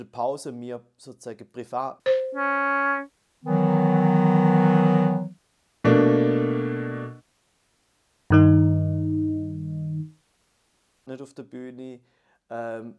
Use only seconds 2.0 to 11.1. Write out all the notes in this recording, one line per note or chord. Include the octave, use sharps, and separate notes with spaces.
C5
C#4
D#3 E3 F#3 B3
B2 A3 A#3 D4
G2 D#3 D#4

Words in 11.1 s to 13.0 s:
nicht auf der Bühne ähm,